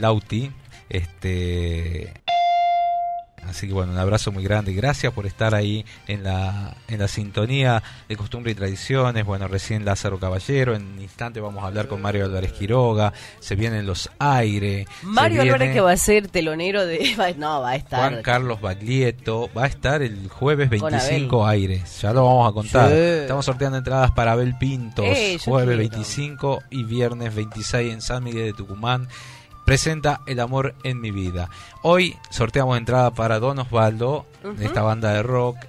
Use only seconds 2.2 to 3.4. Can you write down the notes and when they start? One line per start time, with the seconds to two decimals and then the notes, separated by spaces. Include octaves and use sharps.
2.29 F5